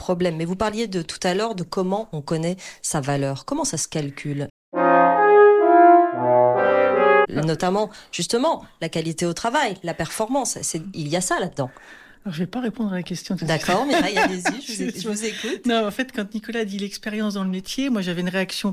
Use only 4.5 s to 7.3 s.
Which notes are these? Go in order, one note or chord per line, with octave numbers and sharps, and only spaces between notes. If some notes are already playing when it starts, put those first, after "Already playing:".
F3 C#4 D#4 F4
G#4
E4 F4
B2
G2 G3 C4 G4
F#3 B3 G4 G#4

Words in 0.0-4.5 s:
problème. Mais vous parliez de tout à l'heure de comment on connaît sa valeur. Comment ça se calcule?